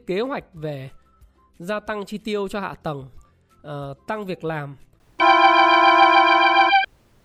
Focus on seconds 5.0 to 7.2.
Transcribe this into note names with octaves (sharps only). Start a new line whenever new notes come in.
E4 F4 G5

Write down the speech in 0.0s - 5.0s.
kế hoạch về gia tăng chi tiêu cho hạ tầng, uh, tăng việc làm